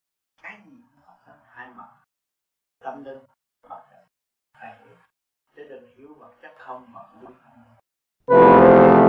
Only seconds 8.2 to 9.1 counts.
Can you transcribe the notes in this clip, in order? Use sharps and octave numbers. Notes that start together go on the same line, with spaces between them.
E2 C3 F3 A3 B4
C5